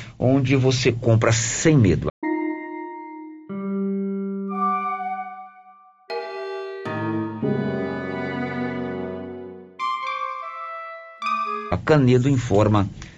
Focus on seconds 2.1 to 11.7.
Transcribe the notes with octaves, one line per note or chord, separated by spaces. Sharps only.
D#4 F4 A#5 A#6 C7
G3
F#5 D6
G4 A#4 E5 G#5
A2 D#3
F#2 C#3 G3 G#3 B3
C6 D6
C5 C#6 D6
E5
A3 D6 D#6
G#4